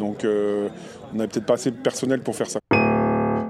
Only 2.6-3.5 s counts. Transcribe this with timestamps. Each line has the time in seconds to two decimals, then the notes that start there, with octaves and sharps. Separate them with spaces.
2.71 D1 D#7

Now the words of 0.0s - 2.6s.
Donc, on n'avait peut-être pas assez de personnel pour faire ça.